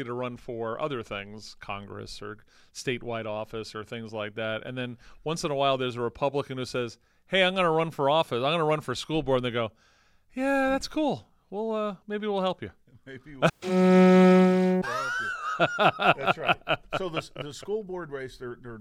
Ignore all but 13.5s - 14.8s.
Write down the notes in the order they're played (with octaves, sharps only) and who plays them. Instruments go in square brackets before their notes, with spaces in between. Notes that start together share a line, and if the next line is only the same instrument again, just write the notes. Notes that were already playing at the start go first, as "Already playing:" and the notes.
[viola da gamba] F#3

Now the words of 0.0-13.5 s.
to run for other things, Congress or statewide office or things like that. And then once in a while, there's a Republican who says, "Hey, I'm going to run for office. I'm going to run for school board." And they go, "Yeah, that's cool. Well, uh, maybe we'll help you." Maybe we'll